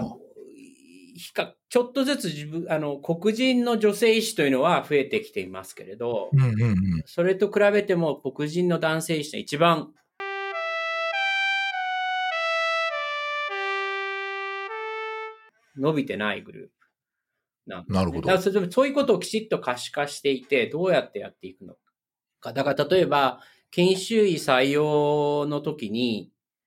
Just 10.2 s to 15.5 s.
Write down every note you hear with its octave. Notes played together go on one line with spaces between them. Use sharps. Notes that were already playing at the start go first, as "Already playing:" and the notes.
Already playing: G4
E5
G5
F#5
E5
D5
G4
A4